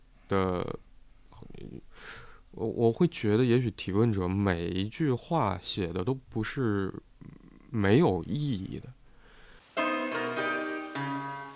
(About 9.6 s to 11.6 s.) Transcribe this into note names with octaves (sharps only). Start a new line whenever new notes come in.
B3 D#4 C5 E5
B2 A#4
D#4 G4 D5
C#3